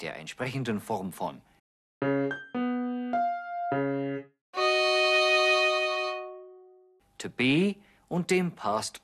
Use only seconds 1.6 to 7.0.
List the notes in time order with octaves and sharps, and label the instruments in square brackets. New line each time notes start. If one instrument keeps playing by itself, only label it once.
[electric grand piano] C#3
G6
B3
F5
C#3
[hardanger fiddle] F#4 D#5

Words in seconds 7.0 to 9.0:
to be und dem Past